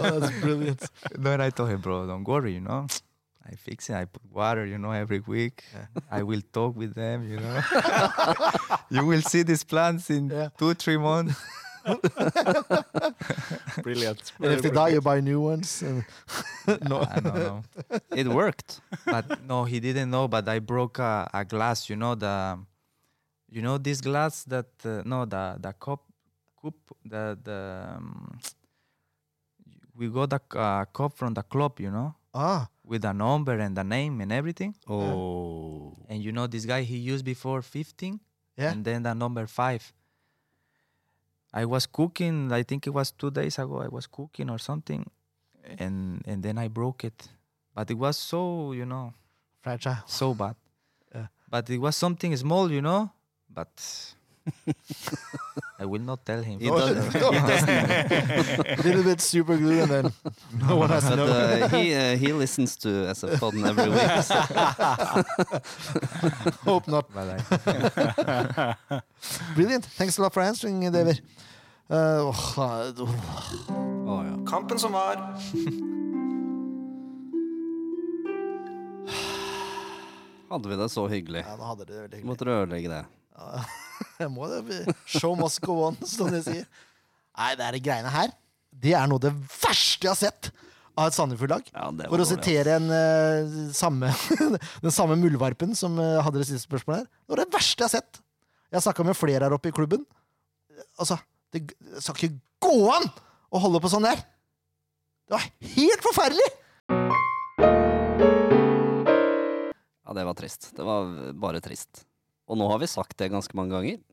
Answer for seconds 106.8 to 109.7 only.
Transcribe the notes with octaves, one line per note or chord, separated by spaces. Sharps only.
B2 F#3
C6 C#6 C7
D#1 A3 F4 D#5
G#3 A#3 A4 C#5
C#3 A3 B3 G4
D4 E4 A#4 C5 C#5 D#5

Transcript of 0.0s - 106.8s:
Oh, that's brilliant. No, I told him, bro, don't worry, you know. I fix it. I put water, you know, every week. I will talk with them, you know. you will see these plants in Yeah. two, three months. Brilliant. And if they die, you buy new ones. and- no. I don't know. it worked. But no, he didn't know. But I broke a, a glass, you know, the, you know, this glass that, uh, no, the, the cup, cup, the, the, um, we got a uh, cup from the club, you know, Ah, with the number and the name and everything. Oh. And you know, this guy he used before 15 Yeah. and then the number five. I was cooking, I think it was two days ago, I was cooking or something, and and then I broke it. But it was so, you know, fragile. so bad. Yeah. But it was something small, you know, but I will not tell him. He does- A little bit super glue, and then no one has to know. uh, he uh, he listens to SF Podden every week. so- Hope not. Brilliant. Thanks a lot for answering, David. Uh, oh, uh, Å, ja. Kampen som var. Hadde vi det så hyggelig? ja, nå hadde det veldig hyggelig. Måtte du ødelegge det? Må det. Show must go on, som de sier. Nei, det er de greiene her. Det er noe av det verste jeg har sett av et Sandefjord-lag. Ja, For å sitere en, uh, samme, den samme muldvarpen som uh, hadde det siste spørsmålet her. Det var det verste jeg har sett. Jeg har snakka med flere her oppe i klubben. Altså, det det skal ikke gå an å holde på sånn der! Det var helt forferdelig!